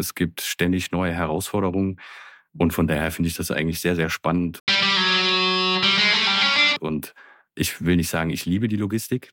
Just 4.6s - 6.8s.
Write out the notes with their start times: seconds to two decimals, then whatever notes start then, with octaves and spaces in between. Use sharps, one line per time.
4.69 G3
4.83 G3
4.97 F#3
5.83 G3
5.97 G#3
6.13 A3
6.27 G3
6.41 C#4
6.56 D4